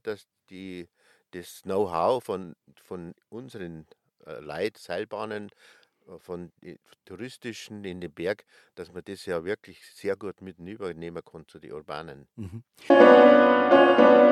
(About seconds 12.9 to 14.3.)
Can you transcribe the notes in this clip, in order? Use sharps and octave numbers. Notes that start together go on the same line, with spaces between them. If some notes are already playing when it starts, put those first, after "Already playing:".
Already playing: C#4 D4 F4
B3 D4
C#4 F4
B3 D4